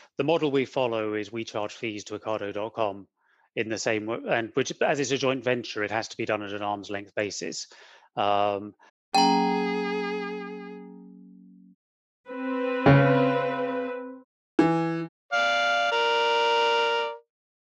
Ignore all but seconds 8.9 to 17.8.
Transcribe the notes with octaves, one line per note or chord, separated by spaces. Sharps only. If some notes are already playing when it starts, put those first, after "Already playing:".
F#3 A#3 C#4 G#4 G5 A#5
C4 B4
C#3
E3
D5 F5
A#4 D5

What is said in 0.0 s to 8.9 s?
the model we follow is we charge fees to ocado.com in the same and which as it's a joint venture it has to be done at an arm's length basis um,